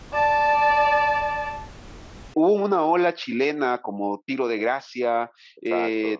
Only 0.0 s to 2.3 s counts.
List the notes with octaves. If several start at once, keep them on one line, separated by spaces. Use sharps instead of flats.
D5 A5